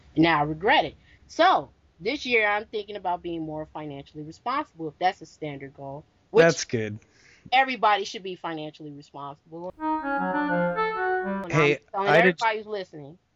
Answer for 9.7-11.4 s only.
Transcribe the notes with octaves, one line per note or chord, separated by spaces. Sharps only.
D#4
C#4
F#3
D4
F3
A4
F#4
G3